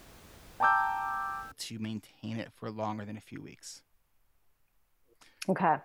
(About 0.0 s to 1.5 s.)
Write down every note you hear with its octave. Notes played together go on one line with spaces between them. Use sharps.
G5 A5 A#5 D6 E6 G6